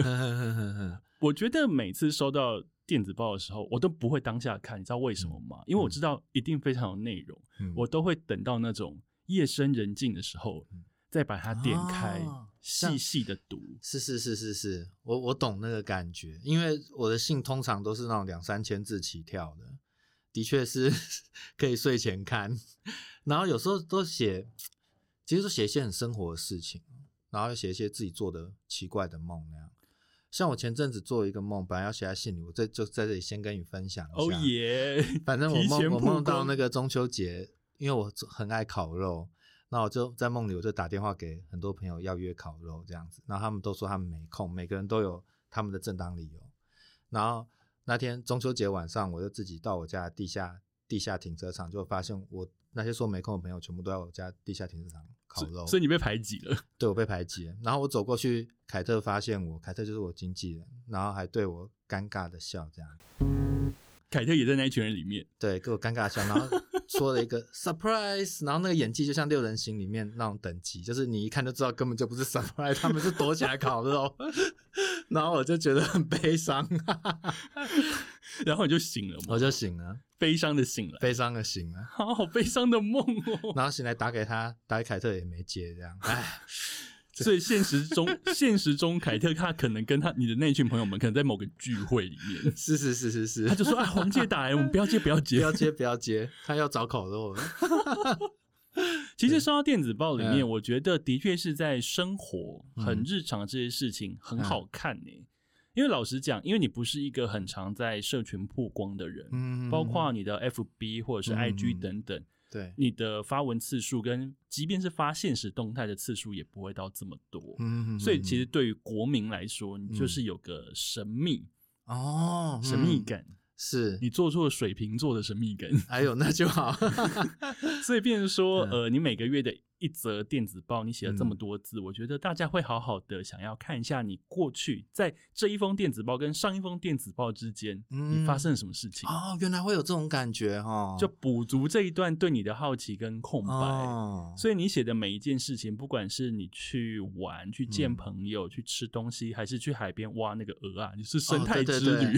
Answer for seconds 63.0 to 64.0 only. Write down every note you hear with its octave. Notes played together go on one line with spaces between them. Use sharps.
G1 C#3